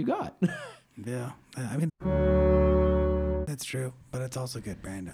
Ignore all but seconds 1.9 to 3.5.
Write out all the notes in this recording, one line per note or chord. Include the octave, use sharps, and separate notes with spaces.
D2 F#3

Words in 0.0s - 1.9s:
you got. Yeah, I mean